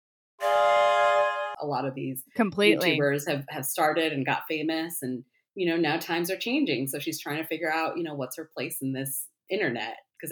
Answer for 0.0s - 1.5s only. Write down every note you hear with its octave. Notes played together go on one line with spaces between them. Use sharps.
G#4 D5 F5 C6